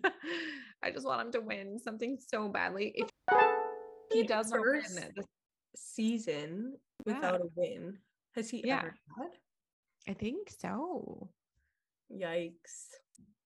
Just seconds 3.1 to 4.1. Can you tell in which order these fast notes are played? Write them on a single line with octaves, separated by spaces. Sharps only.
F#5 G#4 B4 A5 A4